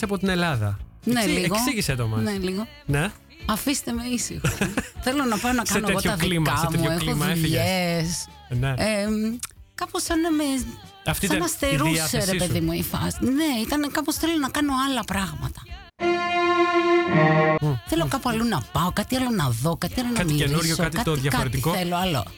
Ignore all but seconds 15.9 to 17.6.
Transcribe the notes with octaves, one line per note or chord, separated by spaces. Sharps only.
F4
D#3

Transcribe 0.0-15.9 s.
από την Ελλάδα. Ναι, Εξή- λίγο. Εξήγησε το μας. Ναι, λίγο. Ναι. Αφήστε με ήσυχο. Θέλω να πάω να Σε κάνω εγώ τέτοιο τα κλίμα, δικά σε τέτοιο μου. Έχω κλίμα έφυγες. δουλειές. ναι. Ε, κάπως σαν να με... Αυτή σαν ήταν να η στερούσε διάθεσή ρε σου. παιδί μου η φάση. Ναι, ήταν κάπως θέλω να κάνω άλλα πράγματα.